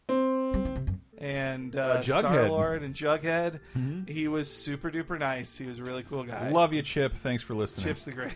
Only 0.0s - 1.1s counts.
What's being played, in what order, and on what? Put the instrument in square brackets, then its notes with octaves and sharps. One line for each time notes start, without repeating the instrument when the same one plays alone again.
[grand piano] C4
[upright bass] G3
D#3
C3
F#2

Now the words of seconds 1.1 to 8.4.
and Uh, uh, Jughead. Star Lord and Jughead. Mhm. He was super duper nice. He was a really cool guy. Love you, Chip. Thanks for listening. Chip's the great.